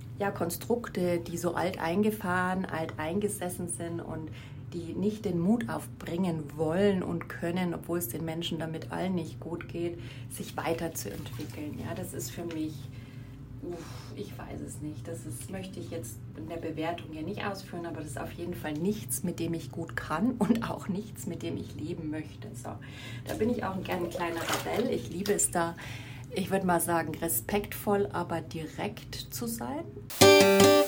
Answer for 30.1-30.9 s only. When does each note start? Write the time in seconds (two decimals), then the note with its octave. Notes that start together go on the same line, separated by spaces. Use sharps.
30.21 D4 G4
30.40 G3
30.60 D4 G4